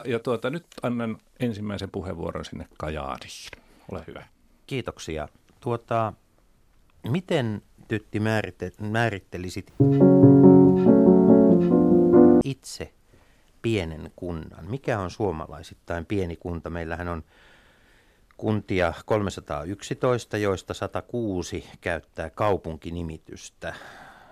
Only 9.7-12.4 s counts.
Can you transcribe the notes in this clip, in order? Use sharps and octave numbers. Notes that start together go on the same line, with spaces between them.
C#3
F#3 C#4
C#3
F#3 C#4
F#3
A3 C#4
F#3
A3 C#4
F3
B3 D4 F4
F3
B3 D4 F4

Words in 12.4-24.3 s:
itse pienen kunnan? Mikä on suomalaisittain pieni kunta? Meillähän on kuntia 311, joista 106 käyttää kaupunkinimitystä.